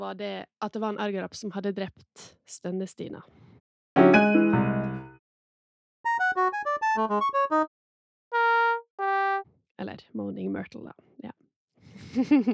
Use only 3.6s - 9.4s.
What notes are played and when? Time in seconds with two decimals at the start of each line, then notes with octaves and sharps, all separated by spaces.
3.96 D3 F#3 C#4 E4 G4
4.14 G#3 G#5 F#6 D#7
4.35 E3
4.53 C2
6.05 A#5
6.20 F#5
6.36 F#4
6.53 G#5
6.66 D5
6.82 A5
6.96 A3
7.10 G#3
7.21 C#6
7.34 C#5
7.51 D#4
8.34 A#4
9.00 G4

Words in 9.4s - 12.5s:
Eller Moaning Myrtle, da. Ja.